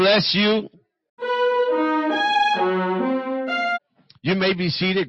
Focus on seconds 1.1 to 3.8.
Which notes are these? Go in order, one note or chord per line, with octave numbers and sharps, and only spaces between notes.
B4
D#4
G#5
F#3
C4
F5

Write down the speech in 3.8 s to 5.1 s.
You may be seated.